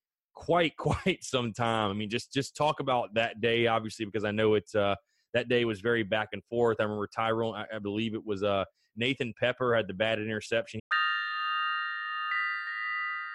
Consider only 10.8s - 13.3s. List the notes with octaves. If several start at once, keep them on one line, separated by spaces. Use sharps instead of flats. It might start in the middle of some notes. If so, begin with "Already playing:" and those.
D#6 F6 G6 A6 A#6 F7
A#6 B6
A#6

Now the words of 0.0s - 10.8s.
quite, quite some time. I mean, just just talk about that day, obviously, because I know it's uh, that day was very back and forth. I remember Tyrone, I, I believe it was uh, Nathan Pepper had the bad interception.